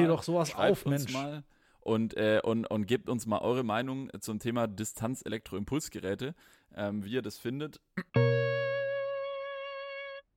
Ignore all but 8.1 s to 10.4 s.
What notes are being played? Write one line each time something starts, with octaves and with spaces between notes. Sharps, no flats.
B2 A#4 C#5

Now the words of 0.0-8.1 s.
dir doch sowas auf, Mensch. Mal und, äh, und, und gebt uns mal eure Meinung zum Thema Distanz-Elektroimpulsgeräte, ähm, wie ihr das findet.